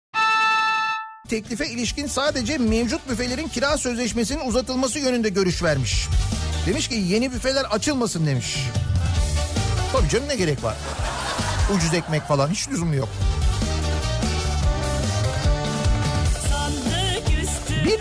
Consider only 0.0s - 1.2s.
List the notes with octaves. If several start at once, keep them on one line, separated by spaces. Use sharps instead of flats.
A5 E6